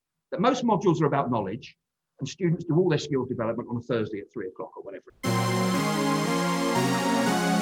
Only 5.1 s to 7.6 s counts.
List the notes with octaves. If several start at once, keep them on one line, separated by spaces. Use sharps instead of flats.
A#2 F#3 C4 C6
D#3 G#3 C#4 C6
F3 A#3 C#4
C3 F#3 A#3 C#4 A#5
F3 G#3 C#4 F#5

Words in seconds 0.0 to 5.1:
that most modules are about knowledge and students do all their skills development on a Thursday at three o'clock or whatever